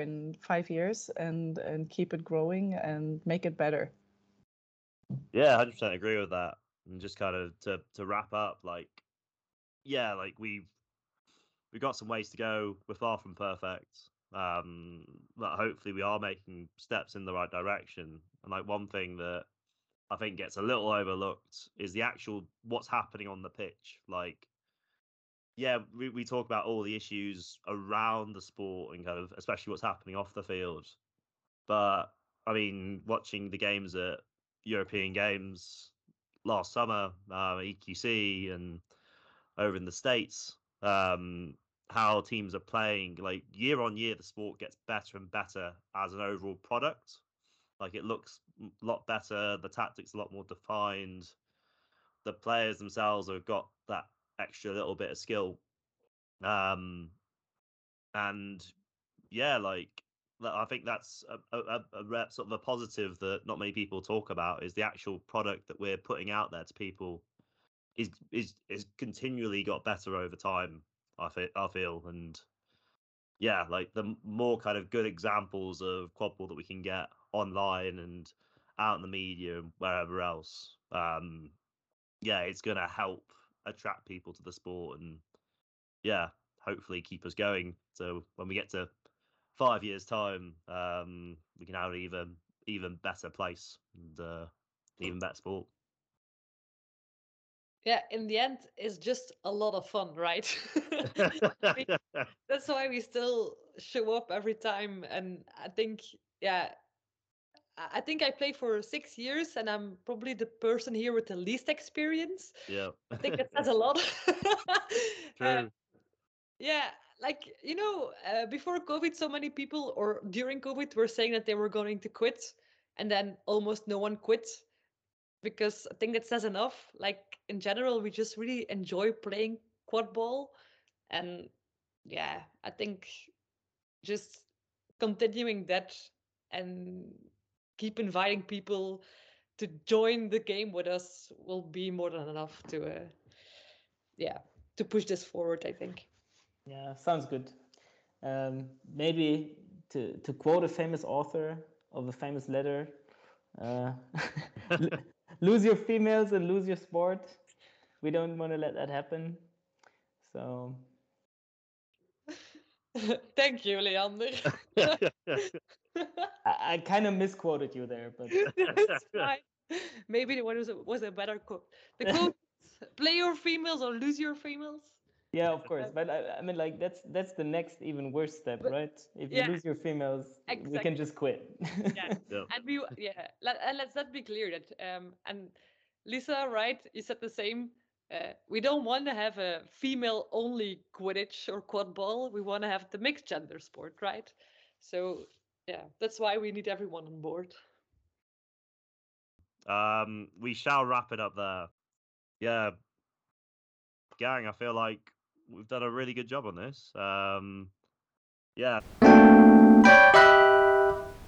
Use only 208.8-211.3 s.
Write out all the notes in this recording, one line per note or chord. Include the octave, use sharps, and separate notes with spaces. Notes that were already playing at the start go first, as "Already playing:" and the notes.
A3 A#3 C4 D4 F#4 G5
C#5 D5 G5 B5
G4 D#5 E5 B5 F#6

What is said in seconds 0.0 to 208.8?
in five years and and keep it growing and make it better Yeah, hundred percent agree with that. And just kind of to to wrap up, like, yeah, like we've we've got some ways to go. We're far from perfect. Um, but hopefully we are making steps in the right direction. And like one thing that I think gets a little overlooked is the actual what's happening on the pitch. Like, yeah, we, we talk about all the issues around the sport and kind of especially what's happening off the field. But I mean, watching the games at European Games last summer, uh, EQC, and over in the States, um, how teams are playing, like year on year, the sport gets better and better as an overall product. Like it looks a lot better, the tactics a lot more defined. The players themselves have got that extra little bit of skill. Um, and yeah, like I think that's a, a, a- sort of a positive that not many people talk about is the actual product that we're putting out there to people is is is continually got better over time. I feel, I feel, and yeah, like the more kind of good examples of Quadball that we can get online and out in the media and wherever else. Um, yeah, it's gonna help attract people to the sport and yeah, hopefully keep us going. So when we get to five years time, um, we can have an even even better place and uh, even better sport. Yeah, in the end, it's just a lot of fun, right? That's why we still show up every time. And I think, yeah, I think I played for six years and I'm probably the person here with the least experience. yeah, I think that says a lot. Uh, true. yeah, like, you know, uh, before COVID, so many people, or during COVID, were saying that they were going to quit. And then almost no one quit because I think that says enough. Like, in general, we just really enjoy playing Quadball. And yeah, I think just continuing that and keep inviting people to join the game with us will be more than enough to, uh, yeah, to push this forward. I think. Yeah, sounds good. Um, maybe to, to quote a famous author of a famous letter, uh, lose your females and lose your sport. We don't want to let that happen. So Thank you, Leander. I, I kind of misquoted you there, but That's fine. Maybe the one was a, was a better quote. The quote: "Play your females or lose your females." yeah, of course. But I, I mean, like that's that's the next even worse step, But- right? If yeah. you lose your females, we can just quit. Yeah. Yeah. and we yeah let, and let's not be clear that um and lisa right you said the same uh, we don't want to have a female only quidditch or Quadball we want to have the mixed gender sport right so yeah that's why we need everyone on board Um, we shall wrap it up there. Yeah, gang, I feel like we've done a really good job on this. Um, yeah,